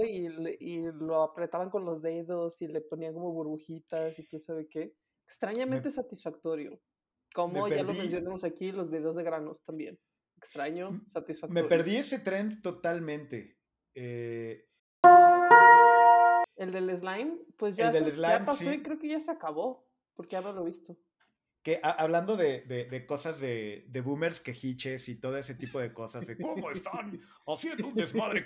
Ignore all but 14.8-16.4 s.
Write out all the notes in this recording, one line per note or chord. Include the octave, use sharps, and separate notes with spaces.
F4
A#4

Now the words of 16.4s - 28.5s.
El del slime, pues ya, se- slime, ya pasó sí. y creo que ya se acabó, porque ya no lo he visto. que a- hablando de, de- de cosas de, de boomers quejiches y todo ese tipo de cosas, de cómo están haciendo un desmadre